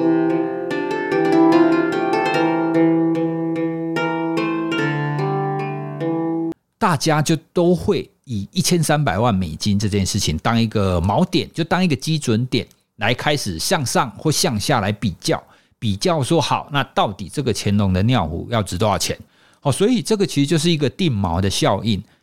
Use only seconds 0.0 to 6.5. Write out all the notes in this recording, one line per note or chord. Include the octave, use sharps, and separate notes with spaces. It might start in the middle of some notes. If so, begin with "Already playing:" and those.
Already playing: C3 E3
F3
C3 D4
A4
E3 G4
D4
E4
C3 F4
F4
A3 G4
A4
C5
E3 A#4
E3
E3
E3
E3 A#4
A3 C5
A#4
D3 A4
G3
A3
E3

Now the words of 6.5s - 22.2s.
大家就都会以一千三百万美金这件事情当一个锚点，就当一个基准点来开始向上或向下来比较。比较说好，那到底这个乾隆的尿壶要值多少钱？好，所以这个其实就是一个定锚的效应。